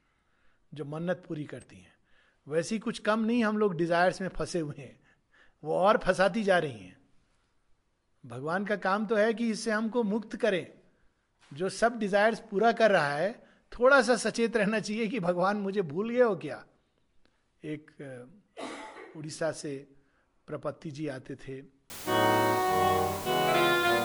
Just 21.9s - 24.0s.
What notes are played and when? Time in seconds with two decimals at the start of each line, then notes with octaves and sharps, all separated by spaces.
22.05 A2 F#3 B3 D#4 F#4
22.65 F#2 D#3 G3
23.24 C#3 E3 G#3 B3 F#4
23.45 E4
23.53 F4
23.82 A#2 G3 B3 F4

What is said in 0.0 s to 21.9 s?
जो मन्नत पूरी करती हैं। वैसी कुछ कम नहीं, हम लोग डिजायर्स में फंसे हुए हैं। वो और फंसाती जा रही हैं। भगवान का काम तो है कि इससे हमको मुक्त करें। जो सब डिजायर्स पूरा कर रहा है, थोड़ा सा सचेत रहना चाहिए कि भगवान मुझे भूल गए हो क्या? एक उड़ीसा से प्रपत्ति जी आते थे